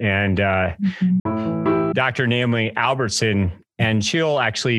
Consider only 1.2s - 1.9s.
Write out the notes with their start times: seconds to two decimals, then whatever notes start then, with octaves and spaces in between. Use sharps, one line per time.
1.25 A2 E4
1.45 E3
1.66 E3 E4 G4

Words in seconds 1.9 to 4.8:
Dr. Naomi Albertson, and she'll actually